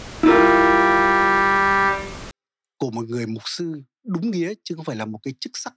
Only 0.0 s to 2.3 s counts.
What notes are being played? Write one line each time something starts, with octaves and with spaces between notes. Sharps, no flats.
G3 E4 F4 A#4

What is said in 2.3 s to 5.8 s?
của một người mục sư đúng nghĩa chứ không phải là một cái chức sắc